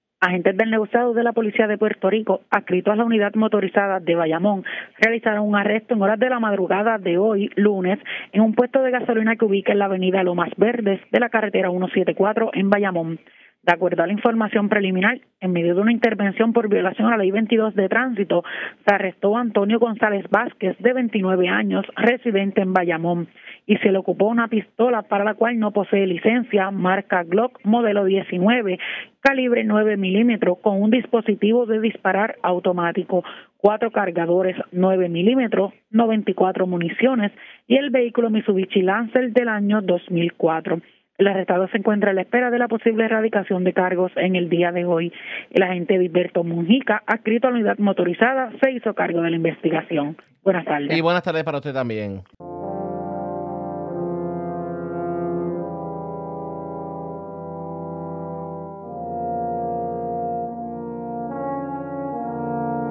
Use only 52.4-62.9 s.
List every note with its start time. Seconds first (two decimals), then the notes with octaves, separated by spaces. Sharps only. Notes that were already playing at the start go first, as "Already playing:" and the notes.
Already playing: F2 D3 F3
52.62 G3
53.04 G3
53.45 G3
53.86 F2 C#3 E3 F3
55.51 E2 C#3 E3 G3
57.18 F2 E3
58.82 E2 C#3 F3 A#3
60.47 E2 D3 F3 A#3
61.29 C#4
61.72 C#4
62.12 E2 D3 F3 A#3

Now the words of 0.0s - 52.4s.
Agentes del negociado de la Policía de Puerto Rico, adscritos a la unidad motorizada de Bayamón, realizaron un arresto en horas de la madrugada de hoy, lunes, en un puesto de gasolina que ubica en la avenida Lomas Verdes de la carretera 174 en Bayamón. De acuerdo a la información preliminar, en medio de una intervención por violación a la ley 22 de tránsito, se arrestó a Antonio González Vázquez, de 29 años, residente en Bayamón, y se le ocupó una pistola para la cual no posee licencia, marca Glock modelo 19, calibre 9 milímetros, con un dispositivo de disparar automático, cuatro cargadores 9 milímetros, 94 municiones y el vehículo Mitsubishi Lancer del año 2004. El arrestado se encuentra a la espera de la posible erradicación de cargos en el día de hoy. El agente Dilberto Munjica, adscrito a la unidad motorizada, se hizo cargo de la investigación. Buenas tardes. Y buenas tardes para usted también.